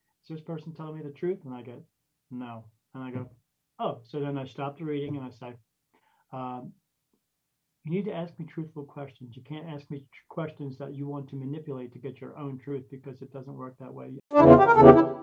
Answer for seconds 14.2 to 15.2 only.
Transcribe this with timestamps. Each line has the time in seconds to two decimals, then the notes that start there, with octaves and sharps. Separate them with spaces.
14.33 D4
14.39 E2 C#3 E3 E4
14.49 F4
14.58 G4
14.67 A#4
14.76 E2 C#3 E3 A4
14.85 G4
14.95 E4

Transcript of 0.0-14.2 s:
is this person telling me the truth? And I get, no. And I go, oh, so then I stop the reading and I say, um, you need to ask me truthful questions. You can't ask me questions that you want to manipulate to get your own truth because it doesn't work that way.